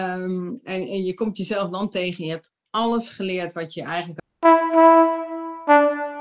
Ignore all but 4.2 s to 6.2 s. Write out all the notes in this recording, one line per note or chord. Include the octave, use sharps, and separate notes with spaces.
E4
E4
D4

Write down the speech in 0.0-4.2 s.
Um, en, en, je komt jezelf dan tegen, je hebt alles geleerd wat je eigenlijk